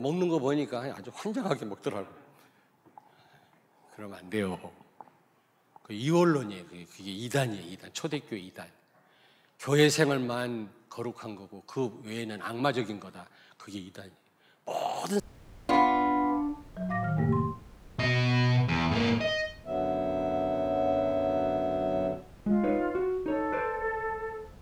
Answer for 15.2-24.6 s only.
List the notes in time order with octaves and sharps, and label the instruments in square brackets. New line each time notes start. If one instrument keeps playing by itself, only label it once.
[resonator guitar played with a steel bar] B3 F4 [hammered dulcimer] D4
[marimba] F#3
A2 F5 D6 A#6
D#3 F6
F#2 A2 C3 A3 A#3 G4
C6
[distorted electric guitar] B2 D#5
E2
G#2 A#3
D#5
[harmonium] F#2 D3 F#3 B3 E5
[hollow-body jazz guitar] G#3 [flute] F4
[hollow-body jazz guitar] D#4 B4 C#5
F#4
[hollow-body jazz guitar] D#4 C#5 [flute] A4
[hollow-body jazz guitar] B4 C5 D5